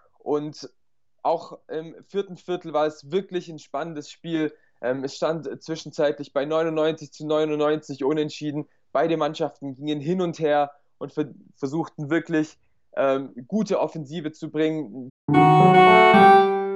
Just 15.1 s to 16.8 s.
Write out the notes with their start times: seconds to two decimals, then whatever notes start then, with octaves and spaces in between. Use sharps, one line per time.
15.28 D3
15.34 D#3 F#4
15.60 F#3
15.74 F#4
15.87 A3
16.14 G3 G4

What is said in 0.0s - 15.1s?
Und auch im vierten Viertel war es wirklich ein spannendes Spiel. Ähm, es stand zwischenzeitlich bei 99 zu 99 unentschieden. Beide Mannschaften gingen hin und her und versuchten wirklich ähm, gute Offensive zu bringen.